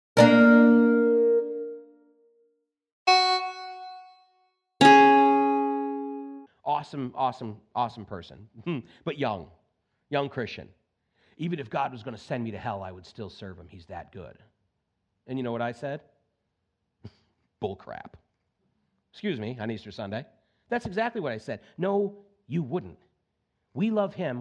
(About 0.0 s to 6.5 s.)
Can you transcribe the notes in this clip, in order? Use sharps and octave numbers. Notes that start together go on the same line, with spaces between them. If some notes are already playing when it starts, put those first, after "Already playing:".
A#3 D4 A#4
F#4
C#4 G#4